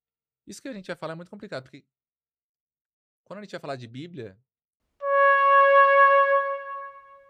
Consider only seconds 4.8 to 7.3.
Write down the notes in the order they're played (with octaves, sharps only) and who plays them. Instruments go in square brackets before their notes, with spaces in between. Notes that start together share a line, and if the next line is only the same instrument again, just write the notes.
[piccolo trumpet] C#5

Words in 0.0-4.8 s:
Isso que a gente vai falar é muito complicado, porque quando a gente vai falar de Bíblia,